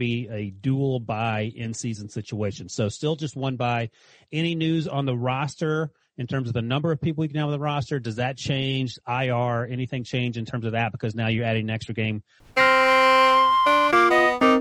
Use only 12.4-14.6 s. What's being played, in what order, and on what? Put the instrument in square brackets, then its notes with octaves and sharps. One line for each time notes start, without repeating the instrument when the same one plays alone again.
[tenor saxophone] C4 [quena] C6 [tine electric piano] F6 A#6 C7
[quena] C6
[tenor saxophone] D4
[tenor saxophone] A#3 [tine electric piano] F4 [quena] D6
[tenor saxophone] B3 [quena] D#5
[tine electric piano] C4 A#4 [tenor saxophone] D#4 [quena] D6